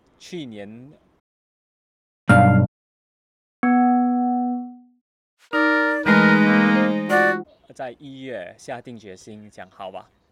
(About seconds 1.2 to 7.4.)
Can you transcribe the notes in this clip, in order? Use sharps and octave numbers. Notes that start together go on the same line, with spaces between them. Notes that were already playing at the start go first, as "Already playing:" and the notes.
B1 G2 F5
B3
D#4 A#4 D5
E3 G#3 A3 D#4 A#4 B4
A#3
C5
F4 F#4 D5 F#5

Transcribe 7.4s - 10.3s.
在一月下定决心讲好吧，